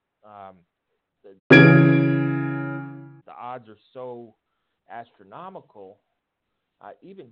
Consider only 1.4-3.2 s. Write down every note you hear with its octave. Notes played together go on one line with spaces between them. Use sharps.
C#3 E3 G#6 D7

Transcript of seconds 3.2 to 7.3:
the odds are so astronomical uh, even